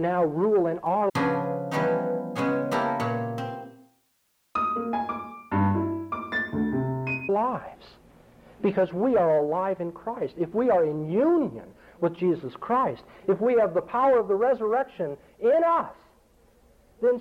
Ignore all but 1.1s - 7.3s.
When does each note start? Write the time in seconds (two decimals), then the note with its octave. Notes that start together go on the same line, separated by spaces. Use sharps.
1.15 C#3 F3 D4 F#4 G#4 B4
1.71 E3 F3 G3 B3 C#4 D#4
2.35 C#3 G#3 B3 C#4 G#4
2.71 A#3 E4 G4 A4 A#4
3.00 A#2 C#5
3.38 C4
4.55 D#6
4.76 A#3
4.93 G#5
5.09 D6
5.52 G2
5.75 E4
6.12 D6
6.32 A6
6.53 D2
6.72 C3
7.07 D#7